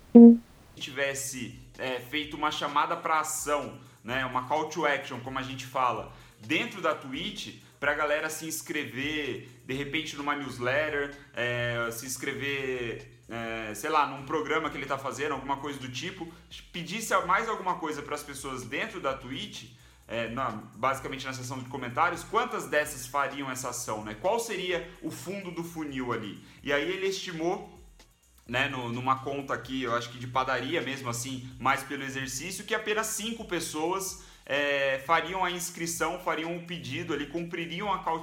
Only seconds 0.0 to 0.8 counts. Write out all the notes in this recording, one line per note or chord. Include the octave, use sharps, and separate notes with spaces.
A#3